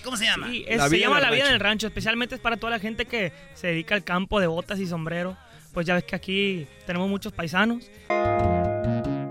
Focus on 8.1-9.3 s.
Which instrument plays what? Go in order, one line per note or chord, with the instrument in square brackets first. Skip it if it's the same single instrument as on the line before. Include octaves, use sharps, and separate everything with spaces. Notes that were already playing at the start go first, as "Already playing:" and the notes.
Already playing: [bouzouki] G#3 F4 A#4
[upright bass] G#2
G#2
F2
G#2
A#2
C#3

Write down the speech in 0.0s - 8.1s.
¿Cómo se llama? Sí, se llama La Vida en el Rancho. Especialmente es para toda la gente que se dedica al campo de botas y sombrero. Pues ya ves que aquí tenemos muchos paisanos.